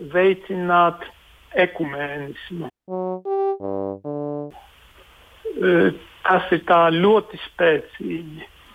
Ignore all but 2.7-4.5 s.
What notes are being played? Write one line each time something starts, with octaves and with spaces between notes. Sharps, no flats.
F#3
G4
G2
D3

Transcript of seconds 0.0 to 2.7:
veicināt ekumēnismu.